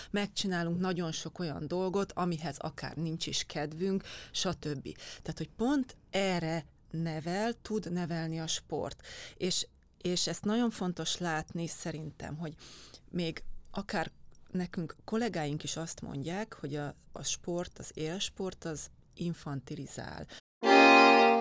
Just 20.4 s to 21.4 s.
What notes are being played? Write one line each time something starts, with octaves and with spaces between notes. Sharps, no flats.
A#3 C#4 F4 G4 D#5